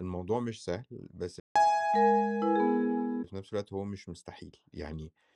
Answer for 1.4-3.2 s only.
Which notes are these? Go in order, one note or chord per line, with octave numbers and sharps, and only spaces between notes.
E5 G#5
G#3 A#4
E4 B4
B3 G#4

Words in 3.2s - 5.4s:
في نفس الوقت هو مش مستحيل، يعني